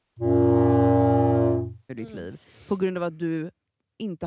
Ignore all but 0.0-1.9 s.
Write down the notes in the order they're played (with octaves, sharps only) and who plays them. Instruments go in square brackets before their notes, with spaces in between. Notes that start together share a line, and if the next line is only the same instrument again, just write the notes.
[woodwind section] F#2 A#2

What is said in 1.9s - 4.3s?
ur ditt Mm. liv på grund av att du inte